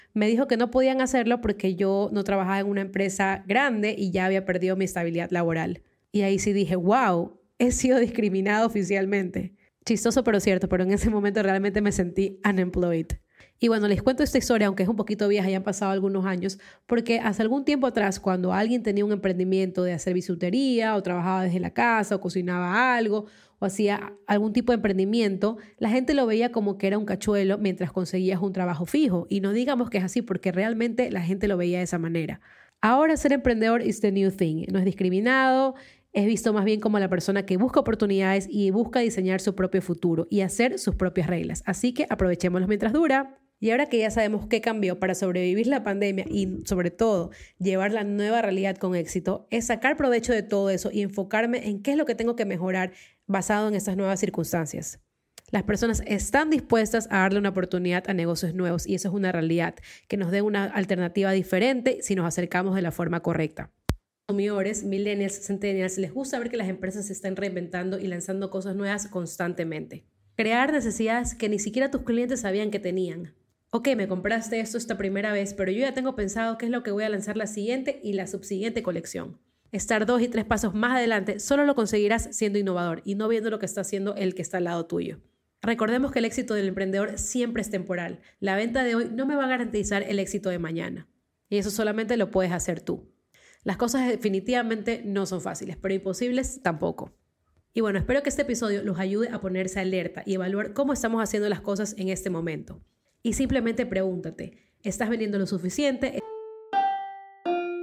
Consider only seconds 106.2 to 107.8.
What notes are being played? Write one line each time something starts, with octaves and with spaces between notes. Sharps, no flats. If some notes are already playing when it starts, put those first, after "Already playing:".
Already playing: A4
G4
F4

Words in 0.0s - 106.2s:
me dijo que no podían hacerlo porque yo no trabajaba en una empresa grande y ya había perdido mi estabilidad laboral. Y ahí sí dije, wow, he sido discriminado oficialmente. Chistoso pero cierto, pero en ese momento realmente me sentí unemployed. Y bueno, les cuento esta historia, aunque es un poquito vieja, ya han pasado algunos años, porque hace algún tiempo atrás, cuando alguien tenía un emprendimiento de hacer bisutería, o trabajaba desde la casa, o cocinaba algo, o hacía algún tipo de emprendimiento, la gente lo veía como que era un cachuelo mientras conseguías un trabajo fijo. Y no digamos que es así, porque realmente la gente lo veía de esa manera. Ahora ser emprendedor is the new thing. No es discriminado, es visto más bien como la persona que busca oportunidades y busca diseñar su propio futuro y hacer sus propias reglas. Así que aprovechémoslo mientras dura. Y ahora que ya sabemos qué cambió para sobrevivir la pandemia y sobre todo llevar la nueva realidad con éxito, es sacar provecho de todo eso y enfocarme en qué es lo que tengo que mejorar basado en estas nuevas circunstancias. Las personas están dispuestas a darle una oportunidad a negocios nuevos y eso es una realidad, que nos dé una alternativa diferente si nos acercamos de la forma correcta consumidores, millennials, centennials, les gusta ver que las empresas se están reinventando y lanzando cosas nuevas constantemente. Crear necesidades que ni siquiera tus clientes sabían que tenían. Ok, me compraste esto esta primera vez, pero yo ya tengo pensado qué es lo que voy a lanzar la siguiente y la subsiguiente colección. Estar dos y tres pasos más adelante solo lo conseguirás siendo innovador y no viendo lo que está haciendo el que está al lado tuyo. Recordemos que el éxito del emprendedor siempre es temporal. La venta de hoy no me va a garantizar el éxito de mañana. Y eso solamente lo puedes hacer tú. Las cosas definitivamente no son fáciles, pero imposibles tampoco. Y bueno, espero que este episodio los ayude a ponerse alerta y evaluar cómo estamos haciendo las cosas en este momento. Y simplemente pregúntate, ¿estás vendiendo lo suficiente?